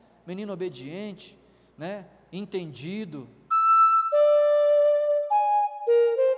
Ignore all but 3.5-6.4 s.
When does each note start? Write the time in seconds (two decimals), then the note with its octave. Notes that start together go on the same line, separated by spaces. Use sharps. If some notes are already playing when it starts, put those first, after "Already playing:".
3.51 E6
4.12 D5
5.31 G#5
5.87 A#4
6.17 C5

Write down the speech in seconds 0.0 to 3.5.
Menino obediente, né? Entendido,